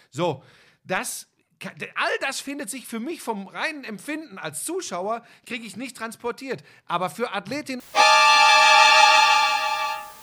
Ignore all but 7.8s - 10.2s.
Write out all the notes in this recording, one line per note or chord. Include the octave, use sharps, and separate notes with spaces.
D#5 G#5 A5 D6 F6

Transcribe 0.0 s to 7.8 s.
So, das all das findet sich für mich vom reinen Empfinden als Zuschauer, kriege ich nicht transportiert. Aber für Athletinnen